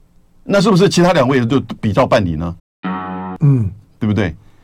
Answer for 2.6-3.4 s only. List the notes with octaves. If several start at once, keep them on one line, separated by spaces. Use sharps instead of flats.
F#2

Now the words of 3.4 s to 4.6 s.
嗯，对不对？